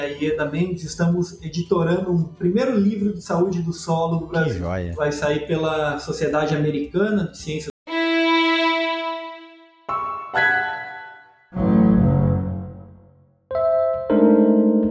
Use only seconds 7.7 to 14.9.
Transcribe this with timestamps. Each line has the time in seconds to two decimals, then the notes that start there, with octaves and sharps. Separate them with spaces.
7.89 E4
9.89 C#6 E6
10.34 F#5 A5 F#6 G#6 B6
11.53 A1 F#3
12.00 F#1
13.51 C5 E5
14.10 G#3 A3 D4 D#4 A#4 C5